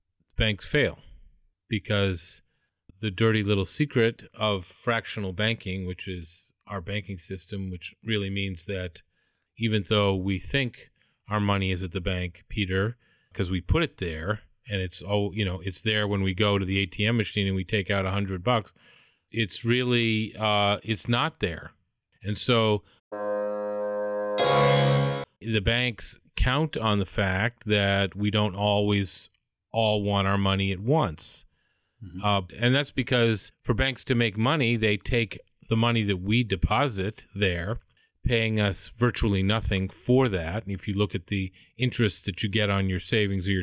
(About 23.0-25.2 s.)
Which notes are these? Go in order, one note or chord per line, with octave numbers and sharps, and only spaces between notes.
G#2
C#2 G#4 B4 C#5 F5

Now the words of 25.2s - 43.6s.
the banks count on the fact that we don't always all want our money at once. Mm-hmm. Uh, and that's because for banks to make money, they take the money that we deposit there, paying us virtually nothing for that. And if you look at the interest that you get on your savings or your